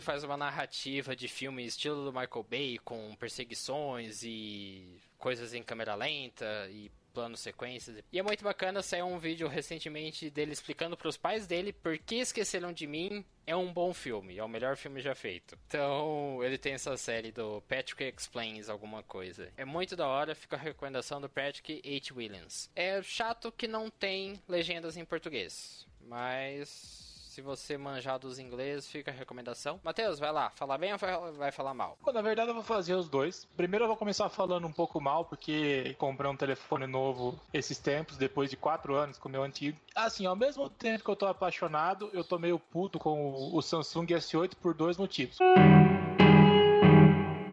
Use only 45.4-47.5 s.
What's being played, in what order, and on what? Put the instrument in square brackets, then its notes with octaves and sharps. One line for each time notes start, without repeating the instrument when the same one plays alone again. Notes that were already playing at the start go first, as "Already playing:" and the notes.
Already playing: [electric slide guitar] F#4
F#2 D#3 G3
F#2 D#3 G3 G#4
F#2 D#3 G3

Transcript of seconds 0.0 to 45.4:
faz uma narrativa de filme estilo do Michael Bay, com perseguições e coisas em câmera lenta e planos sequências. E é muito bacana, saiu um vídeo recentemente dele explicando para os pais dele por que esqueceram de mim. É um bom filme, é o melhor filme já feito. Então, ele tem essa série do Patrick Explains alguma coisa. É muito da hora, fica a recomendação do Patrick H. Williams. É chato que não tem legendas em português, mas se você manjar dos ingleses, fica a recomendação. Matheus, vai lá, falar bem ou vai falar mal? na verdade, eu vou fazer os dois. Primeiro, eu vou começar falando um pouco mal, porque comprei um telefone novo esses tempos, depois de quatro anos com o meu antigo. Assim, ao mesmo tempo que eu tô apaixonado, eu tô meio puto com o Samsung S8 por dois motivos.